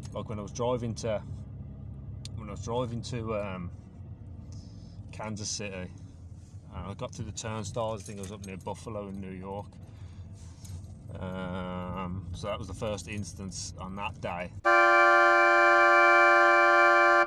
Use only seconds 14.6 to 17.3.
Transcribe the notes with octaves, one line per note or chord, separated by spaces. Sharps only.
F4 D5 G5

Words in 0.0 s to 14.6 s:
Like when I was driving to, when I was driving to um, Kansas City, and I got to the turnstiles. I think I was up near Buffalo in New York. Um, so that was the first instance on that day.